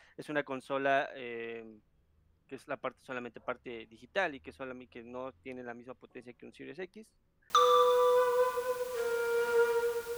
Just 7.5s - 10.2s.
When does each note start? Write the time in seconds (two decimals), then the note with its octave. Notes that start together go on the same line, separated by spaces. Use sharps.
7.55 B4 D6
8.94 A#4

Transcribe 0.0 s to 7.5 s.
es una consola eh, que es la parte solamente parte digital y que solamente que no tiene la misma potencia que un Series X,